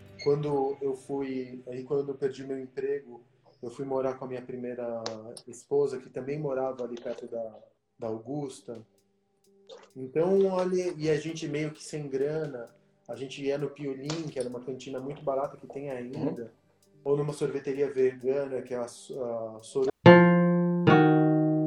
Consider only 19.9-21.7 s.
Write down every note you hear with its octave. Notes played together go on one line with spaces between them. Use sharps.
F3
D#3 F#4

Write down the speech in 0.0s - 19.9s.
Quando eu fui, aí quando eu perdi meu emprego, eu fui morar com a minha primeira esposa, que também morava ali perto da, da Augusta. Então, olha, e a gente meio que sem grana, a gente ia no Piolim, que era uma cantina muito barata que tem ainda. Uhum. Ou numa sorveteria vegana, que é a, a Soroco.